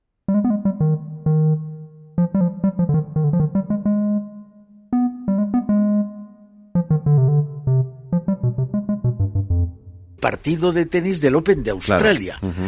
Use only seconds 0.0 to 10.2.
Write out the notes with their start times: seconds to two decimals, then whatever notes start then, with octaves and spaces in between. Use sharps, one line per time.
0.28 G3
0.34 G#3
0.44 B3
0.50 G#3
0.65 G3
0.80 D#3
1.26 D#3
2.18 F3
2.34 G3
2.41 F3
2.64 G3
2.79 F3
2.89 D3
2.94 D#3
3.16 D#3
3.24 D3
3.33 F3
3.40 D#3
3.55 G3
3.70 G#3
3.85 G#3
4.93 B3
5.28 G3
5.38 G#3
5.54 B3
5.69 G#3
6.75 F3
6.90 D#3
7.06 D3
7.18 C3
7.28 D3
7.67 C3
8.13 F3
8.28 G3
8.43 B2
8.58 C3
8.74 G#3
8.89 G#3
9.04 B2
9.20 G2
9.35 G2
9.50 F2